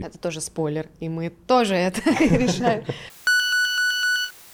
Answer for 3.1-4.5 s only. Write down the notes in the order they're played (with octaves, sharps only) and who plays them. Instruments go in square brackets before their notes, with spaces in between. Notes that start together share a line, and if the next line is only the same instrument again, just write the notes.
[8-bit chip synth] F#6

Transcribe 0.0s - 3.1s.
Это тоже спойлер, и мы тоже это решаем.